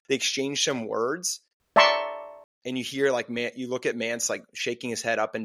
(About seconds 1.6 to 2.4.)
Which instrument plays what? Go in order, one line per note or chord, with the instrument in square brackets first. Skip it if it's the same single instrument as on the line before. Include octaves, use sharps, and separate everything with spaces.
[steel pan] D5 E5 A5 A#5 C6 C#6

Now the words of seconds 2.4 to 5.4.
and you hear like man, you look at Mantz like shaking his head up and